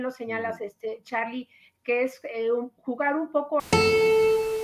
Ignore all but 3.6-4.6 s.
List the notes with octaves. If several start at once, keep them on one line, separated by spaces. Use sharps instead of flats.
A4